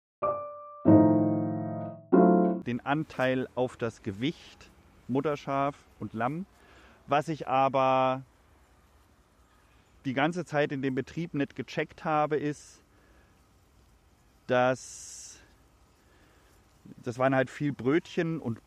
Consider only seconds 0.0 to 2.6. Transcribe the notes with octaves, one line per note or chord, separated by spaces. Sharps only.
D5 D6
A2 D#3 F3 D#4
F#3 A3 C4 D4 E4 F4